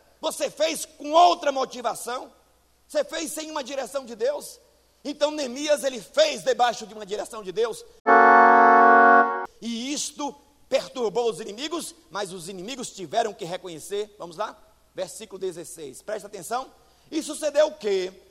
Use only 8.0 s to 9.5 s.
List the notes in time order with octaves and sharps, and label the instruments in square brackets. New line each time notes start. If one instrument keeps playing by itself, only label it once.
[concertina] A#3 C#4 F#4 A4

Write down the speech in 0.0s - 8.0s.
Você fez com outra motivação, você fez sem uma direção de Deus. Então Neemias ele fez debaixo de uma direção de Deus,